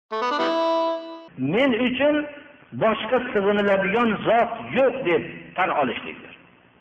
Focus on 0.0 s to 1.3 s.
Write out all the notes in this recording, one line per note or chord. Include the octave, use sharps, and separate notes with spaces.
A3
B3
D4
G3 B3 E4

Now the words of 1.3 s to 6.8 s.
men uchun boshqa sig'iniladigan zot yo'q deb tan olishlikdir.